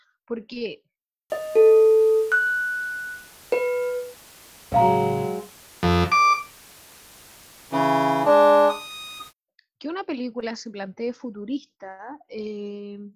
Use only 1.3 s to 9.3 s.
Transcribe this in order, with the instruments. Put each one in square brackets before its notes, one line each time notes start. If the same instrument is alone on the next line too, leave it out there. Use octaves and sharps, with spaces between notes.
[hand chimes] D#5
A4
F#6
B4
[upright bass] A1 C#3 [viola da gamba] F#3 G#3 [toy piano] B4 F5 A#5
[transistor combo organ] F2
D6
[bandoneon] C#3 E3
G#3 D4
D#6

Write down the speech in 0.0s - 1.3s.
porque